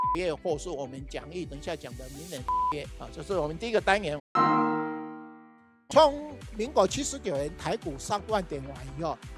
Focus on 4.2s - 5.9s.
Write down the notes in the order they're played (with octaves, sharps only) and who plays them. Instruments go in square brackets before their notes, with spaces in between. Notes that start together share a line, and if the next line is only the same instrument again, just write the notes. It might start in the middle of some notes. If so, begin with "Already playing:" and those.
[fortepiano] D#3 A#3 C6 E6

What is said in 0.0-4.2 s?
月，或是我们讲义等一下讲的明年月啊。这是我们第一个单元。